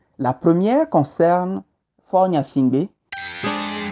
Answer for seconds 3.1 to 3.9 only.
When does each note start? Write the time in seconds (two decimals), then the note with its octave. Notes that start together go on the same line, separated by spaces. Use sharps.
3.13 F2 G5
3.44 G#3 D4 G#4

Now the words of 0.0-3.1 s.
La première concerne Fornia Singbe.